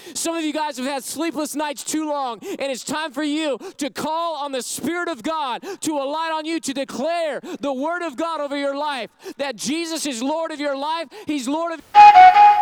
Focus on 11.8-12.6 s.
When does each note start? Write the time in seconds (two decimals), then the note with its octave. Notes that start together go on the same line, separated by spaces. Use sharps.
11.96 G#5
12.15 F#5
12.34 G#5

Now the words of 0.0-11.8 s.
Some of you guys have had sleepless nights too long, and it's time for you to call on the Spirit of God to alight on you to declare the Word of God over your life that Jesus is Lord of your life, He's Lord of